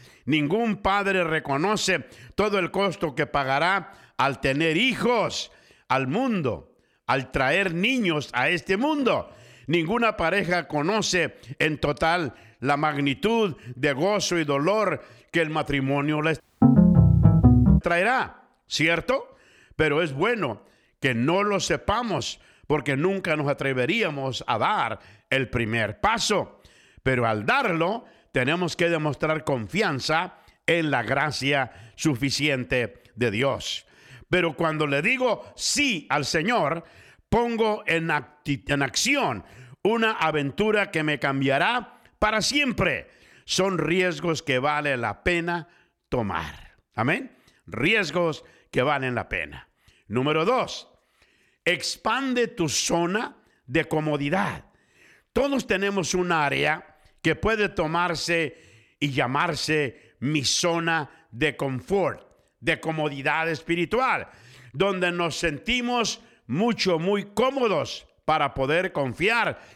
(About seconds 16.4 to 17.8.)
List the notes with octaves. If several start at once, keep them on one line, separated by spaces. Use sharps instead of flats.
C#3 A#3 C4
D#1 C2 F3 G#3
D2 G#2 C3 E3
A1 G#2 D#3 E3
C#2 G#2 B2 B3
C#2 D#3 G3